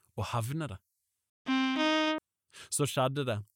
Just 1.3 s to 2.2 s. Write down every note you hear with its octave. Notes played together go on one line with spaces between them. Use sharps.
C4
D#4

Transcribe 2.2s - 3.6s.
Så skjedde det,